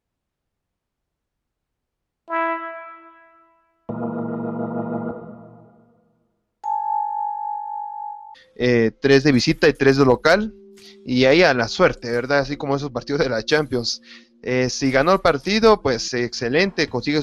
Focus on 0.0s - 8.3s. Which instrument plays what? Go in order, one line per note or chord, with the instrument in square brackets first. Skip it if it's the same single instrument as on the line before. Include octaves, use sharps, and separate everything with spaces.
[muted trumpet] E4
[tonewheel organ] A#2 E3 G#3 A#3
[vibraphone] G#5 A5